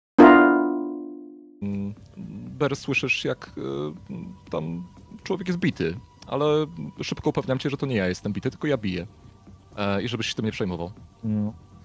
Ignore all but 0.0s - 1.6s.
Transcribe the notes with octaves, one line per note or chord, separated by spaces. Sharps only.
B3 D4 E4 F4 A#4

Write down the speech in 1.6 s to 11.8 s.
Ber słyszysz, jak e, tam człowiek jest bity, ale szybko upewniam cię, że to nie ja jestem bity, tylko ja biję. I żebyś się tym nie przejmował.